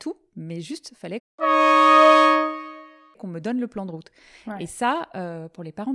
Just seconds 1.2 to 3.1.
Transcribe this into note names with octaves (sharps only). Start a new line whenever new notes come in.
D#4 C#5 D#5